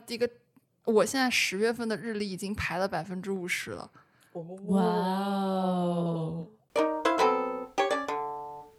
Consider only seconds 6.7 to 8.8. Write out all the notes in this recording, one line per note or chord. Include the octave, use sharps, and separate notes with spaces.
D#4 A#4 D5
E4 C5 E5 F5
F#3 B3 C4 A4
G4 C#5
C#4 D5
D3